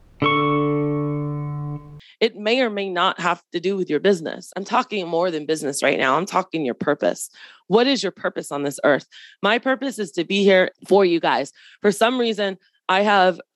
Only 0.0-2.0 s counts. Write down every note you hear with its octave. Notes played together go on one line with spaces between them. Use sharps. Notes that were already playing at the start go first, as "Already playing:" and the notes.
D3 A4 C#6